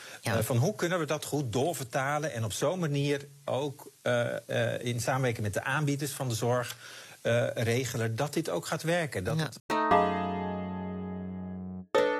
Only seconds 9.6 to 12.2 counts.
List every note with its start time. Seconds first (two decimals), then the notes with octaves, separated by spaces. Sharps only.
9.70 A3 D#4
9.91 F#2 G#4 D#5 F5 A5 B5 D6
11.95 D4 A4 B4 C#5 D#5 D#6